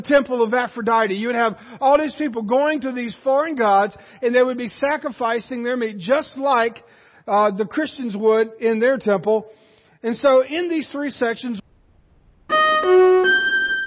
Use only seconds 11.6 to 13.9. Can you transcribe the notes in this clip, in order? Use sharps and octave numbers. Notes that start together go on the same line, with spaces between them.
D#5
F#4
G6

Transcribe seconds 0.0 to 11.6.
temple of Aphrodite. You would have all these people going to these foreign gods and they would be sacrificing their meat just like uh, the Christians would in their temple. And so in these three sections,